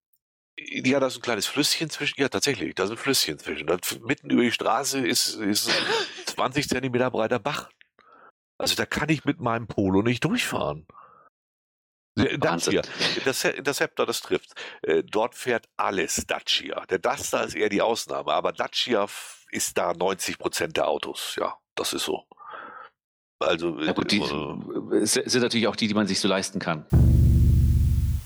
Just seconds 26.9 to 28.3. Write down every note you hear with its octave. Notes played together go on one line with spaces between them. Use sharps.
F1 C#2 A#2 E3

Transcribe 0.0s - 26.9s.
Ja, da ist ein kleines Flüsschen zwischen, ja, tatsächlich, da ist ein Flüsschen zwischen. Da, mitten über die Straße ist, ist 20 Zentimeter breiter Bach. Also da kann ich mit meinem Polo nicht durchfahren. Dacia, das, das Scepter, das trifft. Äh, dort fährt alles Dacia. Der Duster ist eher die Ausnahme, aber Dacia ist da 90 Prozent der Autos, ja. Das ist so. Also ja gut, die äh, sind natürlich auch die, die man sich so leisten kann.